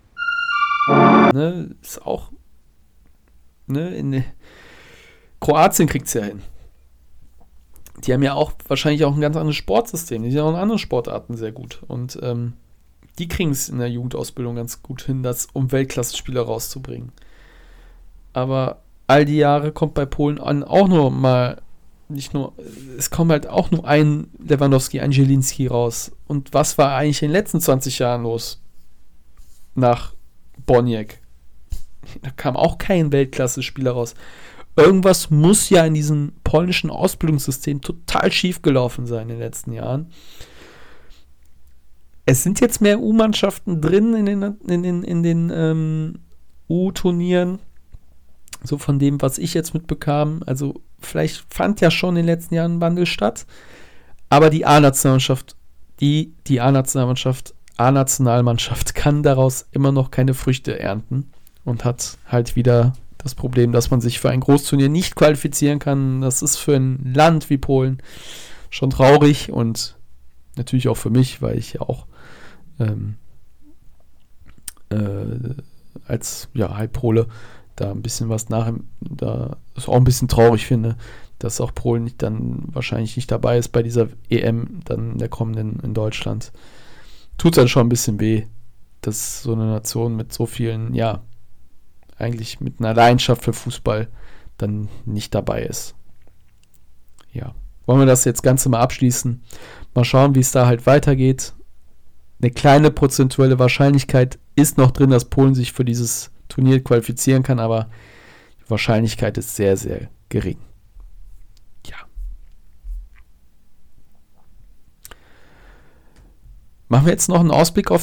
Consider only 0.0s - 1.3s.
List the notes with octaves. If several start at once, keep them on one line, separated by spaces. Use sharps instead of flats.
F6
D6
C#3 F#3 A3 D4 F4 D6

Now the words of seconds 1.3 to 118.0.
ne, ist auch, ne, in Kroatien kriegt es ja hin. Die haben ja auch wahrscheinlich auch ein ganz anderes Sportsystem. Die sind auch in anderen Sportarten sehr gut. Und ähm, die kriegen es in der Jugendausbildung ganz gut hin, das um Weltklasse-Spieler rauszubringen. Aber all die Jahre kommt bei Polen an auch nur mal, nicht nur, es kommt halt auch nur ein Lewandowski, ein Jelinski raus. Und was war eigentlich in den letzten 20 Jahren los? Nach Boniek. Da kam auch kein Weltklasse-Spieler raus. Irgendwas muss ja in diesem polnischen Ausbildungssystem total schief gelaufen sein in den letzten Jahren. Es sind jetzt mehr U-Mannschaften drin in den, in den, in den ähm, U-Turnieren So von dem, was ich jetzt mitbekam. Also vielleicht fand ja schon in den letzten Jahren ein Wandel statt. Aber die A-Nationalmannschaft, die, die A-Nationalmannschaft, A-Nationalmannschaft kann daraus immer noch keine Früchte ernten und hat halt wieder das Problem, dass man sich für ein Großturnier nicht qualifizieren kann. Das ist für ein Land wie Polen schon traurig und natürlich auch für mich, weil ich ja auch ähm, äh, als ja, Halbpole da ein bisschen was nach, da ist auch ein bisschen traurig finde, dass auch Polen nicht dann wahrscheinlich nicht dabei ist bei dieser EM dann der kommenden in Deutschland. Tut dann schon ein bisschen weh, dass so eine Nation mit so vielen, ja, eigentlich mit einer Leidenschaft für Fußball dann nicht dabei ist. Ja, wollen wir das jetzt Ganze mal abschließen. Mal schauen, wie es da halt weitergeht. Eine kleine prozentuelle Wahrscheinlichkeit ist noch drin, dass Polen sich für dieses Turnier qualifizieren kann, aber die Wahrscheinlichkeit ist sehr, sehr gering. Ja. Machen wir jetzt noch einen Ausblick auf